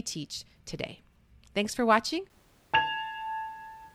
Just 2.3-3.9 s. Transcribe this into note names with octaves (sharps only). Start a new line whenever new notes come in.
A5 G#6 F7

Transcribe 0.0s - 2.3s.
teach today. Thanks for watching.